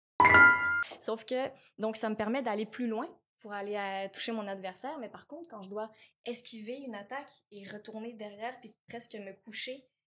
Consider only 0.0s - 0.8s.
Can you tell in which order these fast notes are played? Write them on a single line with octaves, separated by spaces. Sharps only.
B5 C7 B6 F6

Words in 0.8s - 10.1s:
Sauf que, donc, ça me permet d'aller plus loin pour aller à toucher mon adversaire. Mais par contre, quand je dois esquiver une attaque et retourner derrière puis presque me coucher